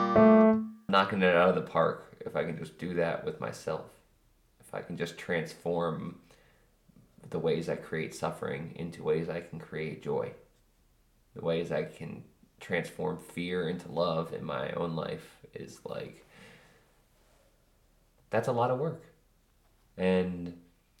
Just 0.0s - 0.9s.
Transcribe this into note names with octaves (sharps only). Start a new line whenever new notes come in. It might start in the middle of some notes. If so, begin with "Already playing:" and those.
Already playing: A#2 G3
A3